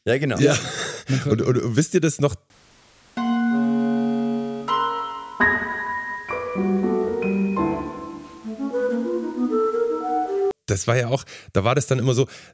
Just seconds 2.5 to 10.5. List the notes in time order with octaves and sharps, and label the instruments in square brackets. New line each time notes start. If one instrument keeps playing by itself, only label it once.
[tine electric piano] A#3 [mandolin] F#5 C6
[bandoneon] C#3
[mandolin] A#4 C6 F#6 [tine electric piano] B5 E6
[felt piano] B5 G#6 A#6
B4 D6 D7
G3 F#4
A3 B3 F#4
A#4
G3 D#7
D2 E4 B4 A5 C6
[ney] A3
C#4
B4
A#3
F4
D#4
B3
A4
A#4
D#4
F#5
G4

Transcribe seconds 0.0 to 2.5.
Ja, genau. Ja. Und, und, und wisst ihr das noch?